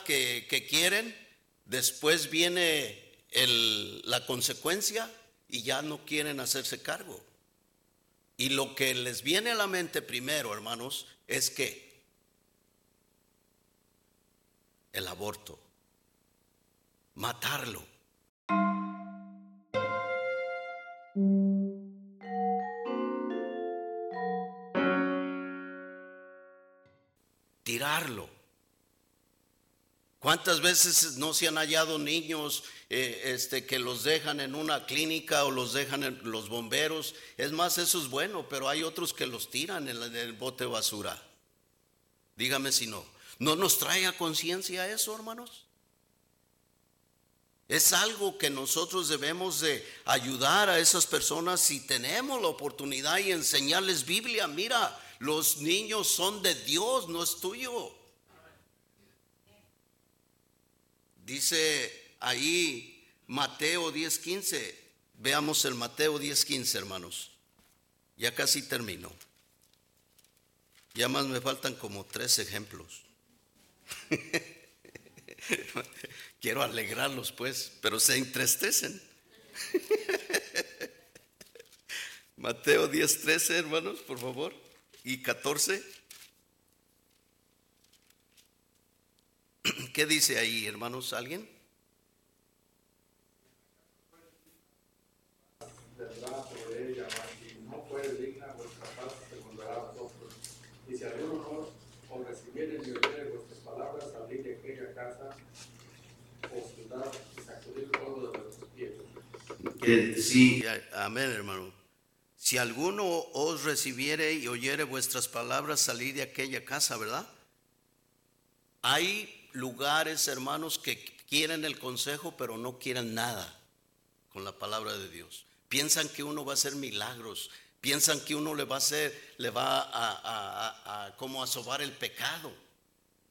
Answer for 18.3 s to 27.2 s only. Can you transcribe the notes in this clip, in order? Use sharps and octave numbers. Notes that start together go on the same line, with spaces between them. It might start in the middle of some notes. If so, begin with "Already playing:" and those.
G3 D#4 F5 C6
C5 F5
G3
G3 A#4 F#5
A#4 G#5
A#3 C4 D4 F#4 B4 C5
F4 A4 F5
F#3 A#4 B5
F#3 C#4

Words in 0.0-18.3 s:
que, quieren, después viene la consecuencia y ya no quieren hacerse cargo. Y lo que les viene a la mente primero, hermanos, es que el aborto, matarlo,